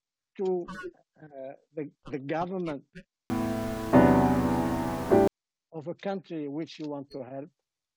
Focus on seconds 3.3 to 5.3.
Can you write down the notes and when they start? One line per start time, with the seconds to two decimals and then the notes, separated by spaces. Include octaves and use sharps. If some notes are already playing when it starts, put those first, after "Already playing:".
Already playing: A2 E3 B3
3.93 E2 C3 F#3 B3 D4
5.10 A2 G3 D4 G4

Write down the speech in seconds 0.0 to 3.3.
to uh, the, the government